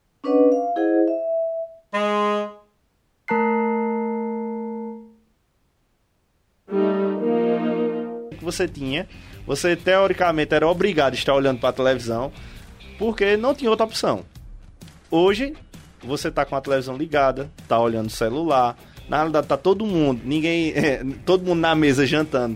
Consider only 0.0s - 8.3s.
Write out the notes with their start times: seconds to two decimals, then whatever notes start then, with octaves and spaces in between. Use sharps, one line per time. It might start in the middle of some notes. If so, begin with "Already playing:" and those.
0.24 C#4 D4 B4 C#5 D#5 F#5
0.52 F5
0.76 E4 G#4 C5 D#5 F#5
1.08 E5
1.94 G#3
3.28 A3 A#4 A5 A#5 F#6 C7
6.72 G3 A3 D#4
7.19 F3 A#3 D#4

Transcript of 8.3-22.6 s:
que você tinha. Você, teoricamente, era obrigado a estar olhando para a televisão, porque não tinha outra opção. Hoje, você tá com a televisão ligada, tá olhando o celular. Na realidade, tá todo mundo, ninguém, é, todo mundo na mesa jantando.